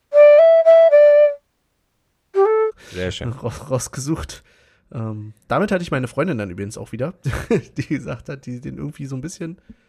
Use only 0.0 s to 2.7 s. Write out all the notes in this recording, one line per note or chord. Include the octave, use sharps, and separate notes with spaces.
D5
E5
E5
D5
G4
A4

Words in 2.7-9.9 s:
Sehr schön. rausgesucht. Ähm, damit hatte ich meine Freundin dann übrigens auch wieder, die gesagt hat, die den irgendwie so ein bisschen